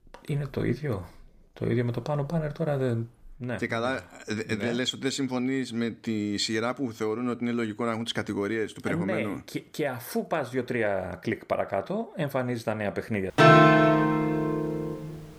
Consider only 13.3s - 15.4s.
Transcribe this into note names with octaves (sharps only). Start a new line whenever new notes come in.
D#3 F3 A3 F4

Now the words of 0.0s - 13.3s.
είναι το ίδιο. Το ίδιο με το πάνω banner τώρα δεν... Ναι. και καλά, δε- δεν λες ότι δεν συμφωνείς με τη σειρά που θεωρούν ότι είναι λογικό να έχουν τις κατηγορίες του περιεχομένου. Ναι, και, και αφού πας δύο-τρία κλικ παρακάτω, εμφανίζεις τα νέα παιχνίδια.